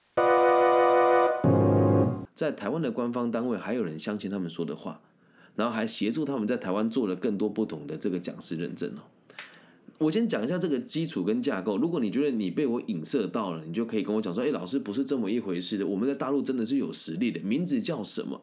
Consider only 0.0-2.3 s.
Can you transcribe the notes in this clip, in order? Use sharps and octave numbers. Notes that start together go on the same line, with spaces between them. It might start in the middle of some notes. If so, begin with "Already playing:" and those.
F4 B4 D5 D#5 F#5
G#2 B2 D#3 F3 C#4